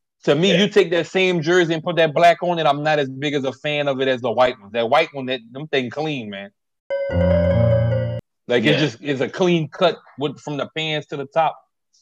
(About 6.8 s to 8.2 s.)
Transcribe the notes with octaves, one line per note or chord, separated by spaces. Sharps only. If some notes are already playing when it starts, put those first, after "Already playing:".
C#5
F2 C5
C#5
D5
C#5
A#2 D5
C#5
C5